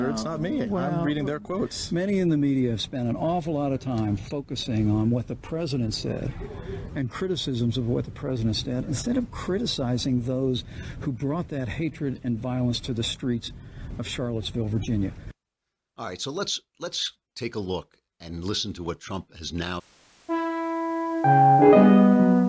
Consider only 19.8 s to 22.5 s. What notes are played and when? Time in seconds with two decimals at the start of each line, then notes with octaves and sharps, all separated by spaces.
20.28 E4
21.24 C#3 G5
21.59 E3 D4 G#4
21.73 G3 B3 D#5
22.19 F#3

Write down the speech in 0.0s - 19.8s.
Well, it's not me. Well, I'm reading their quotes. Many in the media have spent an awful lot of time focusing on what the president said and criticisms of what the president said instead of criticizing those who brought that hatred and violence to the streets of Charlottesville, Virginia. All right, so let's let's take a look and listen to what Trump has now